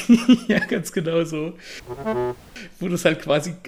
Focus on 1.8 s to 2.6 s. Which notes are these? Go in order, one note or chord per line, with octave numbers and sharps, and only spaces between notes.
B2
C#3
A3
B2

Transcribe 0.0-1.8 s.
ja, ganz genau so.